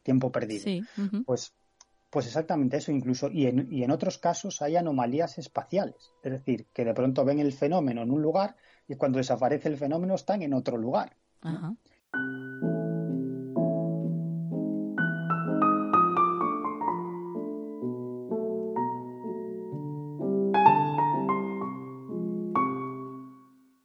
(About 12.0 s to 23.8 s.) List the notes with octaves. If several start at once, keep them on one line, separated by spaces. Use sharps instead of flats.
C3 F#6
E3 A3 C#4 E4
C3
E3 A3 C#4 E4
E3
G#3 C4 D#4
E3 F#6
E6
G#3 C4 D#4
D#6
F3 D#6
D6
A3 D4 C#6
C6
A#5
F3 B5
A3 D4
B2
F#3 A3
B2 A#5
F#3 A3
D3
G3 C4 E4
G#5
D3 A5
A#5
G3 C4 E4
C6
C3 C#6
F3 G#3
C3 C#6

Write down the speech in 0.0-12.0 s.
Tiempo perdido. Sí. Pues pues exactamente eso, incluso, y en, y en otros casos hay anomalías espaciales, es decir, que de pronto ven el fenómeno en un lugar y cuando desaparece el fenómeno están en otro lugar.